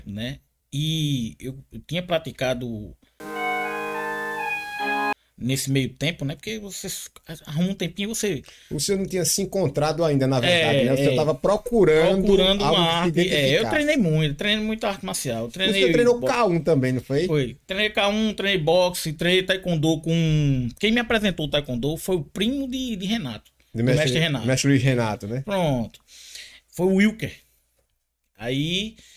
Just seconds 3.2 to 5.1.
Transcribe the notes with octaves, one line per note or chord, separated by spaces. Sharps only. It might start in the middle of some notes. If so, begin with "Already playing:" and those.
Already playing: D#3 G#3
F#5
G#5
A5
G#5
C#3 G#3 G#5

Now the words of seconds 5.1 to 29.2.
nesse meio tempo, né? Porque você arruma um tempinho você. Senhor não tinha se encontrado ainda, na verdade, é, né? Você estava é, procurando. Procurando uma arte. É, eu treinei muito, treinei muito arte marcial. Treinei você treinou K1 também, não foi? Foi. Treinei K1, treinei boxe, treinei taekwondo com. Quem me apresentou o taekwondo foi o primo de, de Renato. De mestre, mestre Renato. Mestre Luiz Renato, né? Pronto. Foi o Wilker. Aí